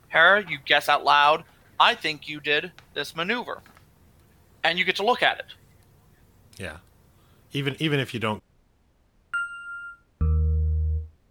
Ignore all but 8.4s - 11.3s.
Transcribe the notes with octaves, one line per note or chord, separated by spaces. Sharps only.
F6
D#2